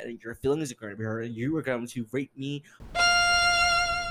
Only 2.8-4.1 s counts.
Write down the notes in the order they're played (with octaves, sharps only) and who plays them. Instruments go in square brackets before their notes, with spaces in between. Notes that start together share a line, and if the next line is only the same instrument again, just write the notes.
[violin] F5 F6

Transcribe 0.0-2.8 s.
And your feelings are gonna be hurt, and you are going to rate me